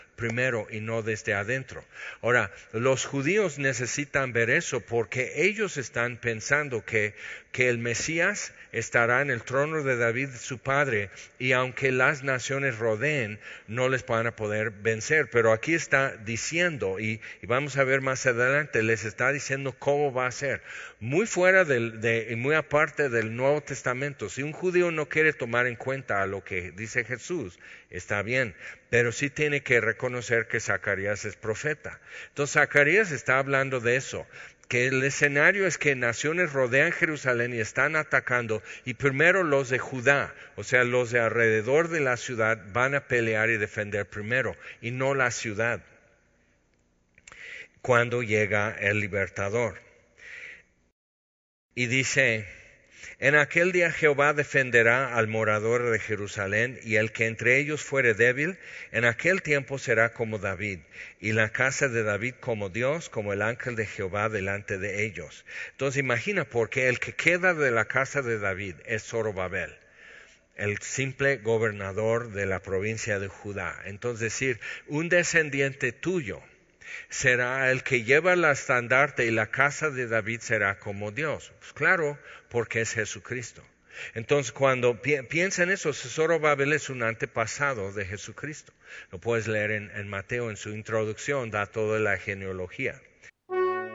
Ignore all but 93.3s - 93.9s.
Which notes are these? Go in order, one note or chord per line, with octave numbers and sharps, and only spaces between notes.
A2 A3 F#4